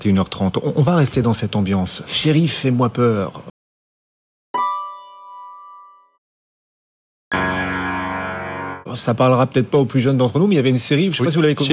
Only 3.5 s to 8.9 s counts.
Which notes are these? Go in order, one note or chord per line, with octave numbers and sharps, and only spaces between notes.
B5 D6
C#2 F#2 G#6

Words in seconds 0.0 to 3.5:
21h30. On, on va rester dans cette ambiance. Shérif, fais-moi peur.